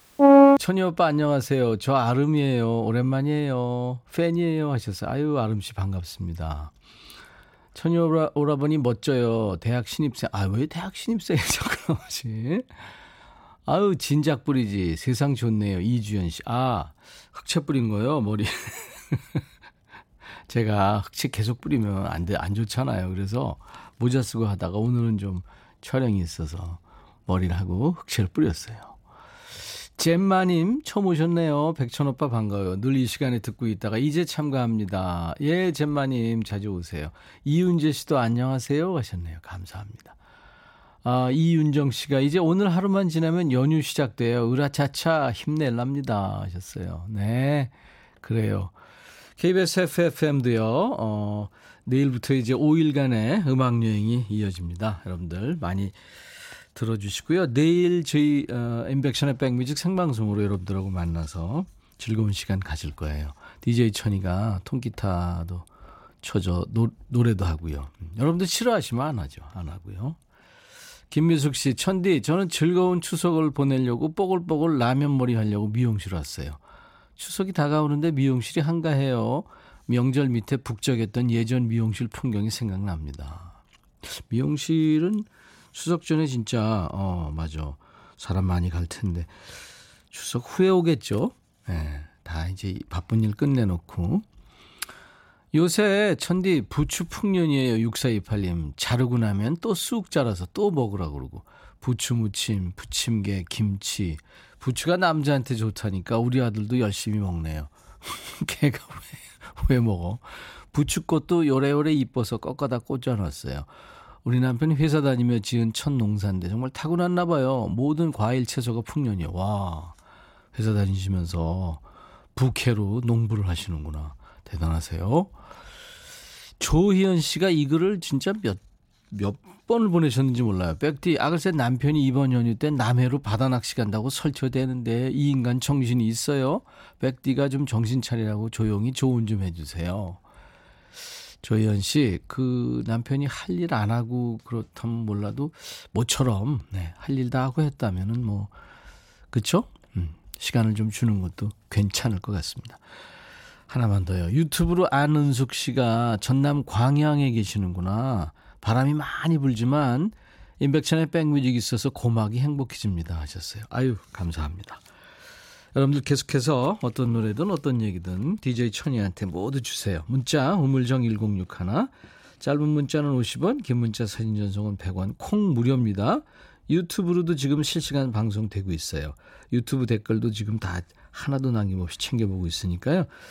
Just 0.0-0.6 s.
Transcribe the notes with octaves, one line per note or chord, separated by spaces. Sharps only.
C#4